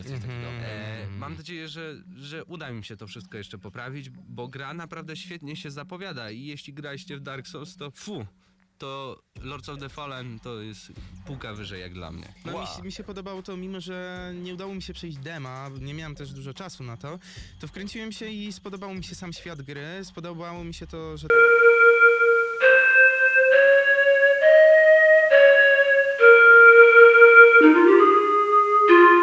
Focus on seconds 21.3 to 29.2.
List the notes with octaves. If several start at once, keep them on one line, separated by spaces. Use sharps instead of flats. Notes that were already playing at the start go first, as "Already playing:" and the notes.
Already playing: A#4
C5
C#5
D#5
C#5
A#4
D#4
F4
G4
G#4
F4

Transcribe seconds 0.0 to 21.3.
To. E, mam nadzieję, że, że uda mi się to wszystko jeszcze poprawić, bo gra naprawdę świetnie się zapowiada i jeśli graliście w Dark Souls, to fu, to Lords of the Fallen to jest półka wyżej jak dla mnie. No Wow. mi, się- mi się podobało to, mimo że nie udało mi się przejść dema, nie miałem też dużo czasu na to, to wkręciłem się i spodobało mi się sam świat gry, spodobało mi się to, że